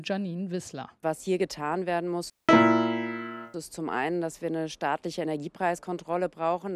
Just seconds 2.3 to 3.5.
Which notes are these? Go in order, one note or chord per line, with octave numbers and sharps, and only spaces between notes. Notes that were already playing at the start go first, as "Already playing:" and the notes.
A#2 E4